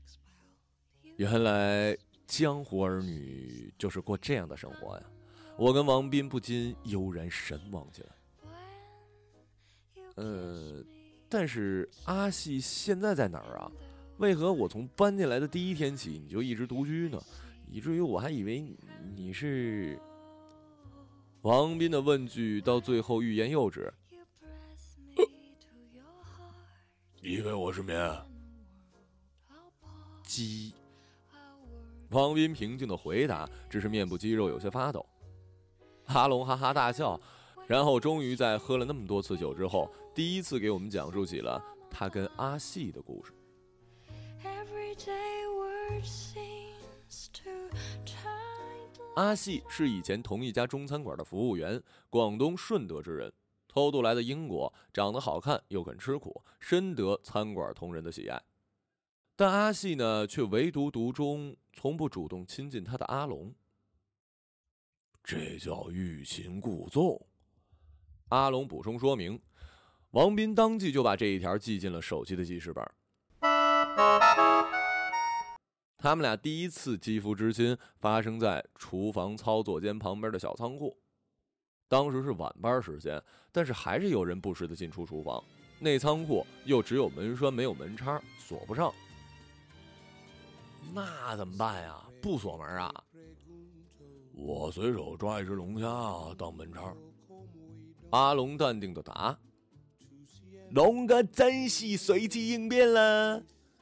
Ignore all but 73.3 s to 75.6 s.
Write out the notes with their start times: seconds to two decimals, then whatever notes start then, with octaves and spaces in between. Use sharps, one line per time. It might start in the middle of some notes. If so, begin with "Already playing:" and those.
73.43 D4 E5 B5
73.97 G#3 C#5 D#5 E6
74.21 E5 F5 A5 A#5 D#6 E6
74.37 E4 G#4 C#5
74.73 F#5
75.12 A#5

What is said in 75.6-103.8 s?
他们俩第一次肌肤之亲发生在厨房操作间旁边的小仓库。当时是晚班时间，但是还是有人不时的进出厨房。那仓库又只有门栓没有门插，锁不上。那怎么办呀？不锁门啊？我随手抓一只龙虾当门插。阿龙淡定的答：“龙哥真是随机应变了。”